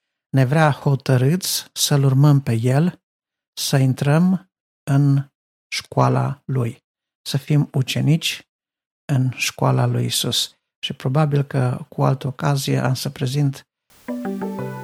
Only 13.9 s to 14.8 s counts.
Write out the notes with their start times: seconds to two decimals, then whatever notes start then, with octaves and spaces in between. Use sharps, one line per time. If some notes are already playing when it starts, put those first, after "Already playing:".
14.08 B3 D5
14.25 G3 G4
14.41 G3 A4
14.58 C3 B4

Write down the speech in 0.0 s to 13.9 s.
ne vrea hotărâți să-L urmăm pe El, să intrăm în școala Lui, să fim ucenici în școala Lui Isus. Și probabil că cu altă ocazie am să prezint